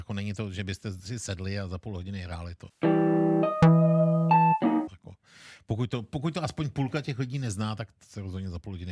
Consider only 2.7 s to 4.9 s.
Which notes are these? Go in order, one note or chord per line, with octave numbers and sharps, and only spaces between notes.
E3 G3
D#5
E3
A5
F#3 A#3 D#4